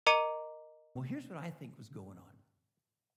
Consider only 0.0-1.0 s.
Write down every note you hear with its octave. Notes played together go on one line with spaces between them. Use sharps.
A#4 D#5 A#5 D6 C#7 D#7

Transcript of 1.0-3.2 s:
Well, here's what I think was going on.